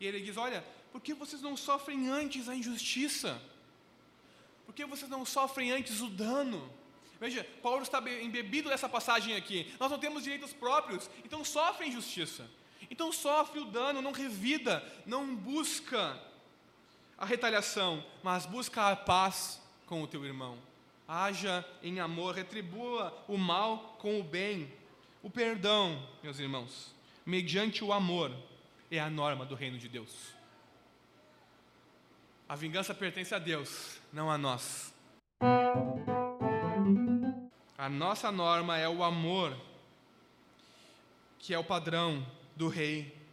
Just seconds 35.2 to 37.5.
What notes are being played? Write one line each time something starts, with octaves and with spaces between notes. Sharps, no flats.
B2 B3
C3
C3
D3
D3 B3
C3 A3
D3
E3
G3
G3
B3
B3
C4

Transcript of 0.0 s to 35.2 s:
E ele diz: Olha, por que vocês não sofrem antes a injustiça? Por que vocês não sofrem antes o dano? Veja, Paulo está embebido nessa passagem aqui. Nós não temos direitos próprios, então sofre injustiça. Então sofre o dano, não revida, não busca a retaliação, mas busca a paz com o teu irmão. Haja em amor, retribua o mal com o bem. O perdão, meus irmãos, mediante o amor, é a norma do reino de Deus. A vingança pertence a Deus, não a nós.